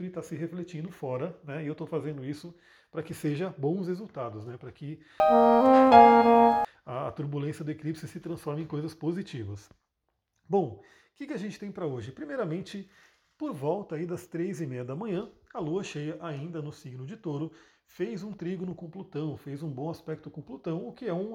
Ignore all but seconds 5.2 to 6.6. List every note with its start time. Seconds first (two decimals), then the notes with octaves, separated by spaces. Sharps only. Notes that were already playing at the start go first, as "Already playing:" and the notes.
Already playing: D#5 G5
5.31 A#3
5.62 C4
5.92 A#3 F5 G#5
6.23 A#3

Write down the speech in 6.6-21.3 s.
a, turbulência do eclipse se transforme em coisas positivas. Bom, o que, que a gente tem para hoje? Primeiramente, por volta aí das três e meia da manhã, a Lua cheia ainda no signo de Touro fez um trígono com Plutão, fez um bom aspecto com Plutão, o que é um